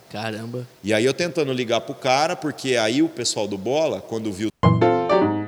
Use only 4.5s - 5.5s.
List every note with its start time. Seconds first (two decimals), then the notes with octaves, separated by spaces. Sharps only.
4.63 F#2 A#2 E3 C6
4.81 C4 F4 A4
5.09 F#3 G4 D5
5.21 G#2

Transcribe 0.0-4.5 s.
Caramba. E aí eu tentando ligar pro cara, porque aí o pessoal do Bola, quando viu